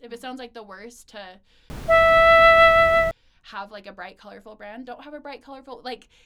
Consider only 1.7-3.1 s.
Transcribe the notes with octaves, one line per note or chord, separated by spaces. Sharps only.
E5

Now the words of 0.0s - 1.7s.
If it sounds like the worst to